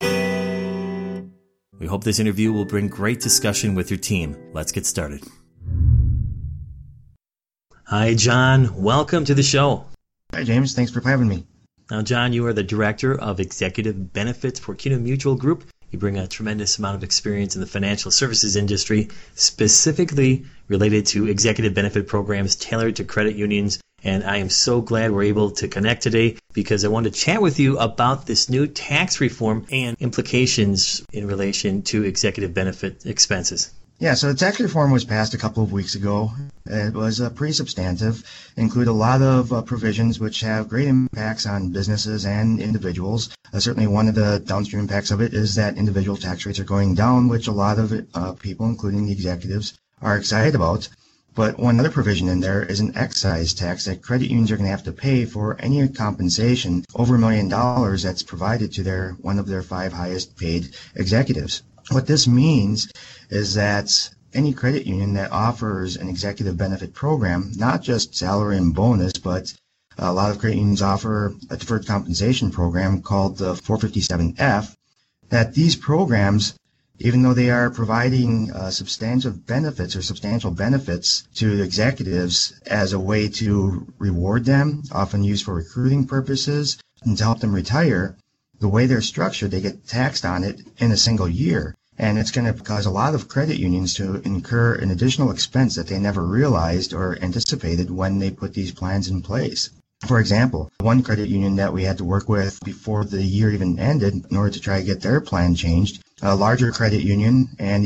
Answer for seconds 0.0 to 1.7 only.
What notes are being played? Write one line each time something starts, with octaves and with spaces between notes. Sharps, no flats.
F#2 C3 B3 B4 D#6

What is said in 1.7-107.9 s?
We hope this interview will bring great discussion with your team. Let's get started. Hi, John. Welcome to the show. Hi, James. Thanks for having me. Now, John, you are the Director of Executive Benefits for CUNA Mutual Group. You bring a tremendous amount of experience in the financial services industry, specifically related to executive benefit programs tailored to credit unions. And I am so glad we're able to connect today because I want to chat with you about this new tax reform and implications in relation to executive benefit expenses. Yeah, so the tax reform was passed a couple of weeks ago. It was uh, pretty substantive, include a lot of uh, provisions which have great impacts on businesses and individuals. Uh, certainly one of the downstream impacts of it is that individual tax rates are going down, which a lot of uh, people, including the executives, are excited about. But one other provision in there is an excise tax that credit unions are going to have to pay for any compensation over a million dollars that's provided to their one of their five highest paid executives. What this means is that any credit union that offers an executive benefit program, not just salary and bonus, but a lot of credit unions offer a deferred compensation program called the 457F, that these programs, even though they are providing uh, substantial benefits or substantial benefits to executives as a way to reward them, often used for recruiting purposes and to help them retire, the way they're structured, they get taxed on it in a single year and it's going to cause a lot of credit unions to incur an additional expense that they never realized or anticipated when they put these plans in place. For example, one credit union that we had to work with before the year even ended in order to try to get their plan changed, a larger credit union and